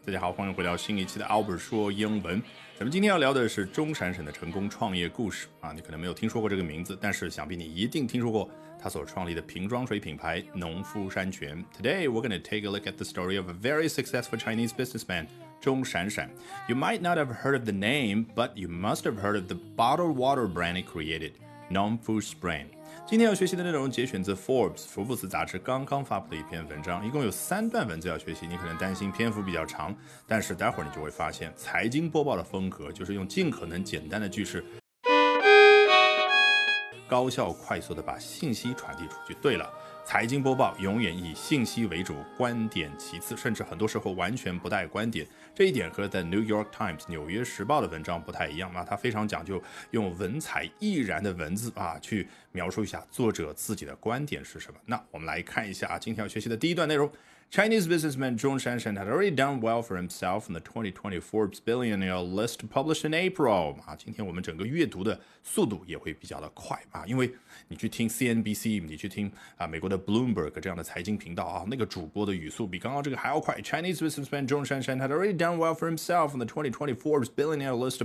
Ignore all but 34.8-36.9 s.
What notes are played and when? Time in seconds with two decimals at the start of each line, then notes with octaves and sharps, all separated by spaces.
35.05 D4 B4
35.41 G#4 G5
35.87 F#4 D#5
36.28 G#5